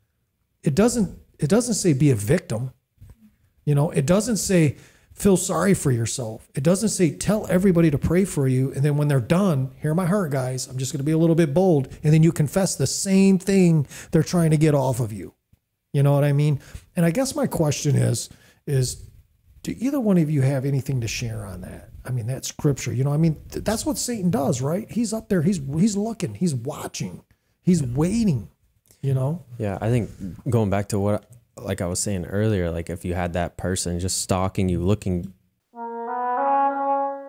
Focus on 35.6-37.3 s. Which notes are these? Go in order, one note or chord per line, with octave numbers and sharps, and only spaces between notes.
A#3
B3
C#4
C#4